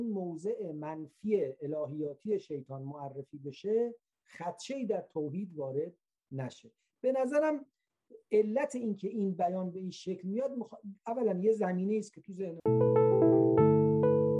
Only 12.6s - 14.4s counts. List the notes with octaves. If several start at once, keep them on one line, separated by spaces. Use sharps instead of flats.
B2 A3 E4 A4
B4
A4
G4
E4
G4
G2 D3 A3 E4 A4
B4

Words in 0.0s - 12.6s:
موضع منفی الهیاتی شیطان معرفی بشه خدشه ای در توحید وارد نشه. به نظرم علت اینکه این بیان به این شکل میاد اولا یه زمینه است که تو ذهن